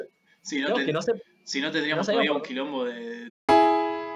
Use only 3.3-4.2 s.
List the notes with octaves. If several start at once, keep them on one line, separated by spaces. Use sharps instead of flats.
E4 G#4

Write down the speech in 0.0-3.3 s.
Si no, No, te- que no sé. si no tendríamos no todavía un quilombo de.